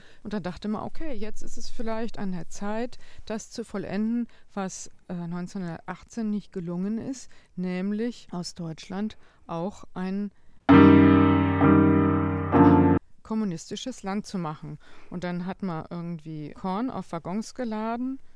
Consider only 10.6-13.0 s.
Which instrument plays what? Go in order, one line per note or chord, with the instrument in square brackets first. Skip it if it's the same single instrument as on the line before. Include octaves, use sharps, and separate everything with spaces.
[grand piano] F#2 D#3 G3
F#2 D#3 G3
F#2 D3 F3 A#3 D4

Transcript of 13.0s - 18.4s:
kommunistisches Land zu machen. Und dann hat man irgendwie Korn auf Waggons geladen